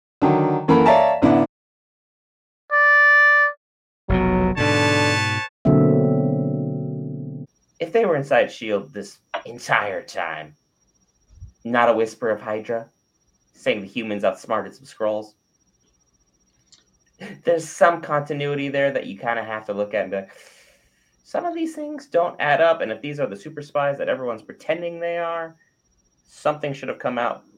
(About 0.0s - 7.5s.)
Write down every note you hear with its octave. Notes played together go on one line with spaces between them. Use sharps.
D3 D#3 F#3
F#2 E3 A#3 A4 A#4 B5
C#5 D5 E5 F5 A5 A#5
A1 D3 B3 D4 E4
D5
F1 B1 B2 F#3
G#2 B2 D3 B4 C#5 A5
B2 D3 F#3 A#3 C4 E5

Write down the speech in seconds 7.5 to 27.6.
if they were inside S.H.I.E.L.D. this entire time, not a whisper of Hydra saying the humans outsmarted some Skrulls. there's some continuity there that you kind of have to look at and be like, some of these things don't add up. And if these are the super spies that everyone's pretending they are, something should have come out.